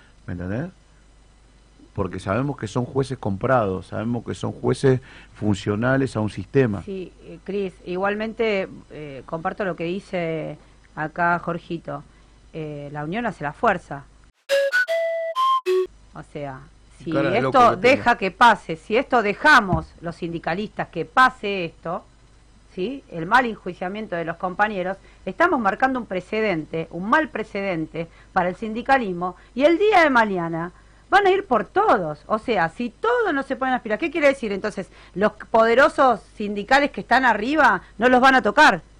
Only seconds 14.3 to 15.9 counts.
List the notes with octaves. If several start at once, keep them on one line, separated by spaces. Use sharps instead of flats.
C#5
F#6
E5
C6
F#4